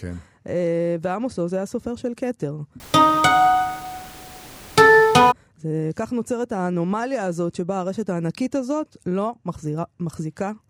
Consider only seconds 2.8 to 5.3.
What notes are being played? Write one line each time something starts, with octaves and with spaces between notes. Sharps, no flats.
D#4
F#5
A4
B3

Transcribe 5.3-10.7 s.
זה, כך נוצרת האנומליה הזאת שבה הרשת הענקית הזאת לא מחזירה, מחזיקה